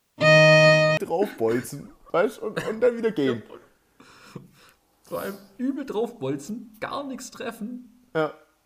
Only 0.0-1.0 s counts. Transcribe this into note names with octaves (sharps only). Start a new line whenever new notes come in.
D#3 D#5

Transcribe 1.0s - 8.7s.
draufbolzen. Weißt du, und, und dann wieder gehen. Vor allem übel draufbolzen, gar nichts treffen Ja.